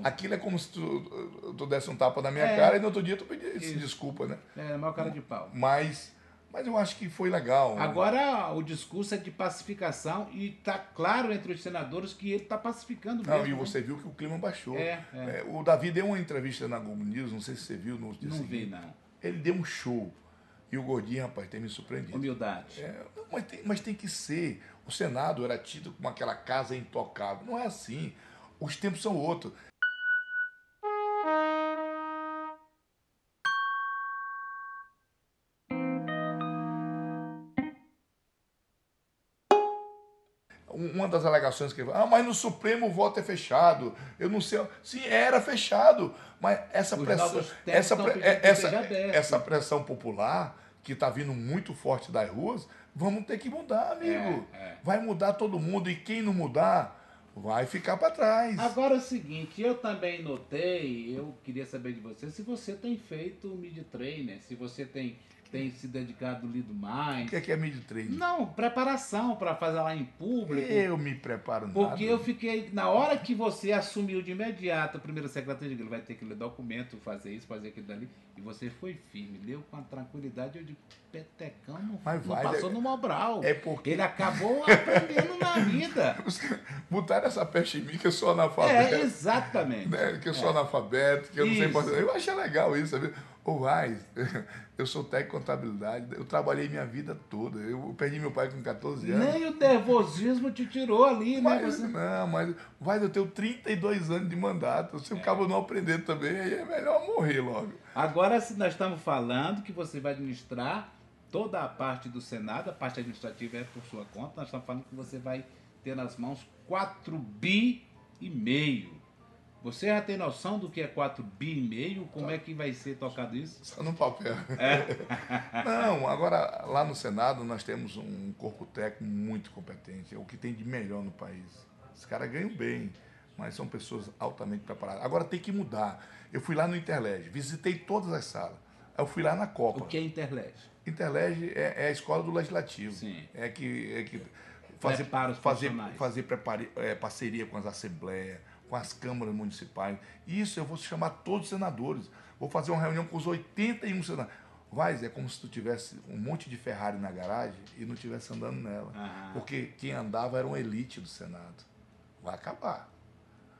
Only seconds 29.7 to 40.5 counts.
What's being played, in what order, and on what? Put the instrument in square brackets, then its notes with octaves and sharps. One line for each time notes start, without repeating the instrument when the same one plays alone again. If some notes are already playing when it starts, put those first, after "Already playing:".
[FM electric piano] F#6
[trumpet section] G#4
D#4
D#4
[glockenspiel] C#6 G6
[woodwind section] E3 A#3 D#4 [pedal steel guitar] C4
[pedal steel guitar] D#5
D#6
C4 D#4
[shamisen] G#4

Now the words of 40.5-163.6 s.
uma das alegações que ele ah, mas no Supremo o voto é fechado. Eu não sei. Sim, era fechado. Mas essa Os pressão. Essa, é, essa, essa pressão popular que está vindo muito forte das ruas, vamos ter que mudar, amigo. É, é. Vai mudar todo mundo. E quem não mudar. Vai ficar para trás. Agora é o seguinte, eu também notei, eu queria saber de você se você tem feito mid trainer, se você tem tem se dedicado, lido mais. O que é, que é training? Não, preparação para fazer lá em público. Eu me preparo nada. Porque eu fiquei, na hora que você assumiu de imediato a primeira secretaria, ele vai ter que ler documento, fazer isso, fazer aquilo dali. E você foi firme, leu com a tranquilidade. Eu digo, petecão não, Mas não vai, passou é, no Mobral. É porque... Ele acabou aprendendo na vida. Botaram essa peste em mim que eu sou analfabeto. É, exatamente. Né? Que eu sou é. analfabeto, que eu isso. não sei... Eu achei legal isso, sabe? Ô, vai, eu sou técnico de contabilidade, eu trabalhei minha vida toda. Eu perdi meu pai com 14 anos. Nem o nervosismo te tirou ali, mas, né? Você... Não, mas vai, eu tenho 32 anos de mandato. Se o é. cabo não aprender também, aí é melhor morrer logo. Agora, se nós estamos falando que você vai administrar toda a parte do Senado, a parte administrativa é por sua conta, nós estamos falando que você vai ter nas mãos 4 bi e meio. Você já tem noção do que é 4 bi e meio? Como é que vai ser tocado isso? Só no papel. É. Não, agora lá no Senado nós temos um corpo técnico muito competente, é o que tem de melhor no país. Os caras ganham bem, mas são pessoas altamente preparadas. Agora tem que mudar. Eu fui lá no Interlege, visitei todas as salas. Eu fui lá na Copa. O que é Interlege? Interlege é, é a escola do Legislativo. Sim. É que, é que fazer, fazer, fazer prepare, é, parceria com as assembleias com as câmaras municipais. Isso eu vou chamar todos os senadores. Vou fazer uma reunião com os 81 senadores. Vai, é como se tu tivesse um monte de Ferrari na garagem e não estivesse andando nela. Uhum. Porque quem andava era uma elite do Senado. Vai acabar.